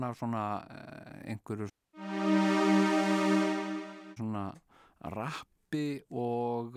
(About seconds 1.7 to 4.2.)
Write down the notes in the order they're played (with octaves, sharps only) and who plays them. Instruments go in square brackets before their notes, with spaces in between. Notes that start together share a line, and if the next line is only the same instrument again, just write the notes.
[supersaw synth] G3 D#4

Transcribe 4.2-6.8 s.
svona rappi og